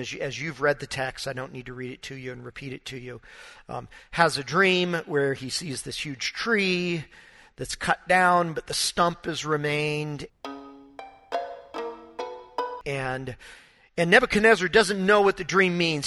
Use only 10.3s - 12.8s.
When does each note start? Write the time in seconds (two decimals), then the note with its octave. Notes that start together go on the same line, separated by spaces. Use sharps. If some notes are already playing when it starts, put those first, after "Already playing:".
10.45 C#3
10.99 G5
11.32 B4 C#5 F5
11.74 A#3 B3 E4
12.19 F#4 A4 B4
12.58 B4 B5